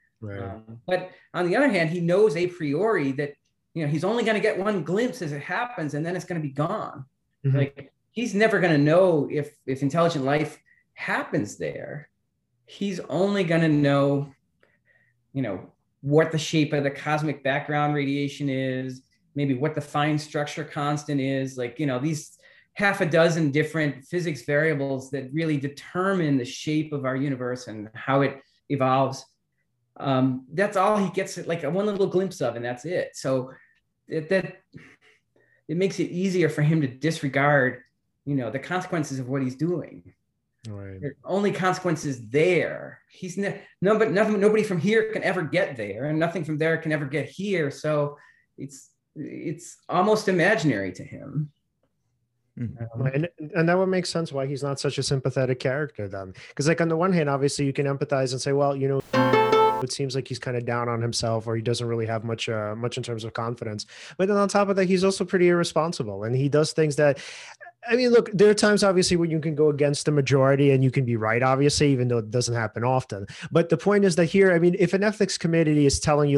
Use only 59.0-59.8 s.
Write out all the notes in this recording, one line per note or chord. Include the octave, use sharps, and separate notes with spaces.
B2 A3 C4 C5
A4
A4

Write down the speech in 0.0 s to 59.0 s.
Right. Um, but on the other hand, he knows a priori that you know he's only going to get one glimpse as it happens, and then it's going to be gone. Mm-hmm. Like he's never going to know if if intelligent life happens there. He's only going to know, you know, what the shape of the cosmic background radiation is, maybe what the fine structure constant is, like you know these half a dozen different physics variables that really determine the shape of our universe and how it evolves. Um, that's all he gets like one little glimpse of, and that's it. So it, that it makes it easier for him to disregard, you know, the consequences of what he's doing. Right. There only consequences there. He's ne- no, but nothing. Nobody from here can ever get there, and nothing from there can ever get here. So it's it's almost imaginary to him. Mm-hmm. And and that would make sense why he's not such a sympathetic character then. Because like on the one hand, obviously you can empathize and say, well, you know,